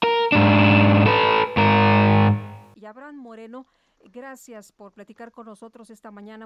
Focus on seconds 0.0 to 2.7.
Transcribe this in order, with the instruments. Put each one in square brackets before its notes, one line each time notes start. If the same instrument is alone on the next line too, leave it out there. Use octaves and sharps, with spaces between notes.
[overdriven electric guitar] A#4
G#2 D4
A4 B4
G#2 A#4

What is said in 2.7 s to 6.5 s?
Y Abraham Moreno, gracias por platicar con nosotros esta mañana.